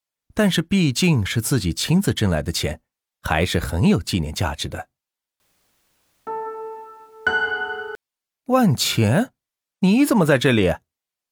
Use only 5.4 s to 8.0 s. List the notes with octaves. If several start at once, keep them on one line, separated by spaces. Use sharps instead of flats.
A4
G#4 A4 F#5 F#6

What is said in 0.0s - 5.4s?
但是毕竟是自己亲自挣来的钱，还是很有纪念价值的。